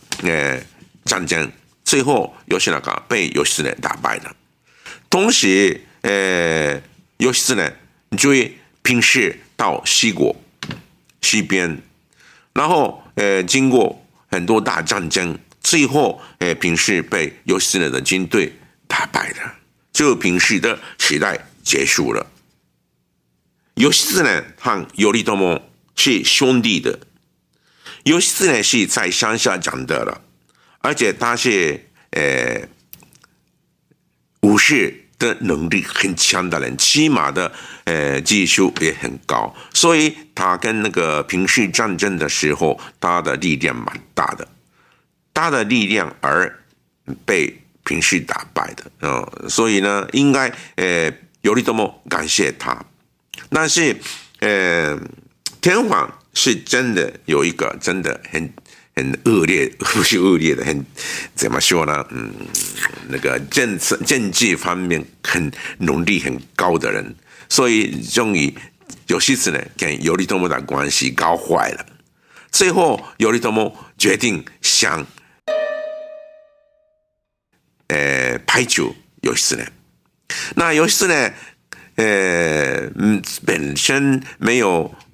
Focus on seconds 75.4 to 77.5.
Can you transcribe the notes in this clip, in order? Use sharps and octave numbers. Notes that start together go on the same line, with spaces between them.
D5 D#5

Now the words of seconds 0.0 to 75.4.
呃战争，最后尤西那个被尤西子打败了。同时，呃，有时呢，追平氏到西国西边，然后呃，经过很多大战争，最后呃，平氏被有时呢的军队打败了，就平氏的时代结束了。有时呢，和尤利多摩是兄弟的，有时呢是在乡下长大的，而且他是呃。武士的能力很强的人，骑马的呃技术也很高，所以他跟那个平氏战争的时候，他的力量蛮大的，他的力量而被平氏打败的，嗯，所以呢，应该呃有利多么感谢他，但是呃天皇是真的有一个真的很。很恶劣，不是恶劣的，很怎么说呢？嗯，那个政策政治方面很能力很高的人，所以终于有些次呢，跟尤利多姆的关系搞坏了。最后，尤利多姆决定想